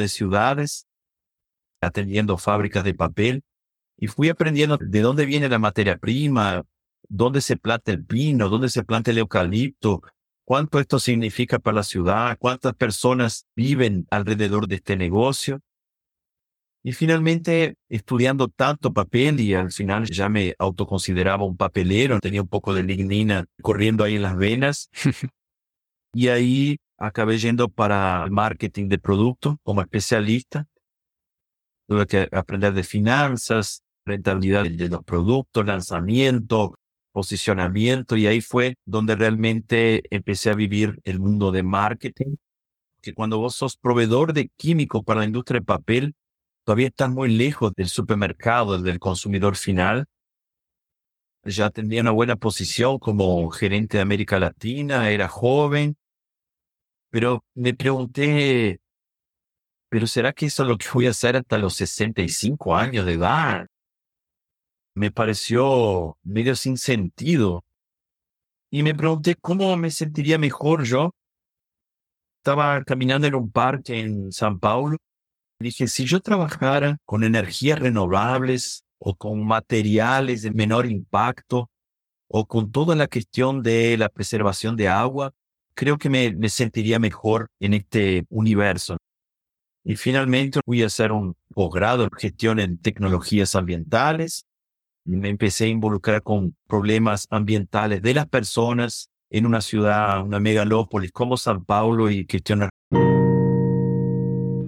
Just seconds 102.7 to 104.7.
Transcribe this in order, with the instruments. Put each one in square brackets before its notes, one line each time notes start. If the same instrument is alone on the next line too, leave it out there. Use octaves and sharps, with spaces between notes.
[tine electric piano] G1 C3 F#3 D#4 A#4 A#5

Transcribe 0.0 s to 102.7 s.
de ciudades, atendiendo fábricas de papel Y fui aprendiendo de dónde viene la materia prima, dónde se planta el pino, dónde se planta el eucalipto, cuánto esto significa para la ciudad, cuántas personas viven alrededor de este negocio. Y finalmente, estudiando tanto papel y al final ya me autoconsideraba un papelero, tenía un poco de lignina corriendo ahí en las venas. y ahí acabé yendo para el marketing de producto como especialista. Tuve que aprender de finanzas, rentabilidad de los productos, lanzamiento, posicionamiento y ahí fue donde realmente empecé a vivir el mundo de marketing. Que cuando vos sos proveedor de químicos para la industria de papel, todavía estás muy lejos del supermercado, del consumidor final. Ya tenía una buena posición como gerente de América Latina, era joven, pero me pregunté, ¿pero será que eso es lo que voy a hacer hasta los 65 años de edad? Me pareció medio sin sentido. Y me pregunté cómo me sentiría mejor yo. Estaba caminando en un parque en San Paulo. Dije, si yo trabajara con energías renovables o con materiales de menor impacto o con toda la cuestión de la preservación de agua, creo que me, me sentiría mejor en este universo. Y finalmente fui a hacer un posgrado en gestión en tecnologías ambientales me empecé a involucrar con problemas ambientales de las personas en una ciudad, una megalópolis como San Paulo y cuestiones